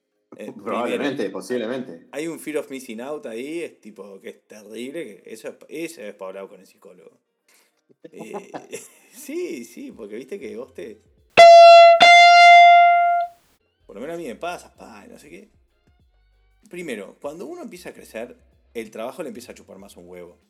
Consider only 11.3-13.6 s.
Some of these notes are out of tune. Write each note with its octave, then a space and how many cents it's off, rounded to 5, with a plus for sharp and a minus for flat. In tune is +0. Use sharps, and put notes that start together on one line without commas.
F5 -45
F5 -5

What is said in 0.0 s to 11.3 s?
Eh, Probablemente, primero, posiblemente. hay un fear of missing out ahí, es tipo que es terrible. Que eso, es, eso es para hablar con el psicólogo. Eh, sí, sí, porque viste que vos te.